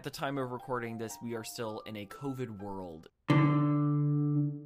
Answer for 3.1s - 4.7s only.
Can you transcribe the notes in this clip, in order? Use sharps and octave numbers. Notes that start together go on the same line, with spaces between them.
D3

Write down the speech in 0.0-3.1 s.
the time of recording this, we are still in a COVID world.